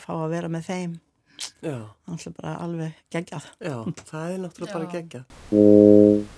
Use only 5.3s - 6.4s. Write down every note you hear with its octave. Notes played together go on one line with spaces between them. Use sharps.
G#2